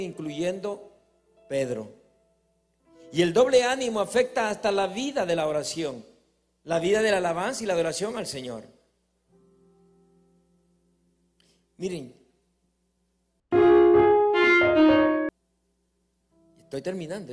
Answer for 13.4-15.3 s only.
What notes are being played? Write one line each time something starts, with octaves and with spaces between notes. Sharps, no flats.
F4 G#4
G#4
F4
D#5
D#4
C#5